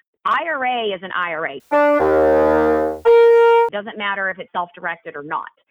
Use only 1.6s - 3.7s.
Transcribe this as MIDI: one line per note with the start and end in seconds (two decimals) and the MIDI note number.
1.71 1.96 62
1.98 2.93 39
3.06 3.63 70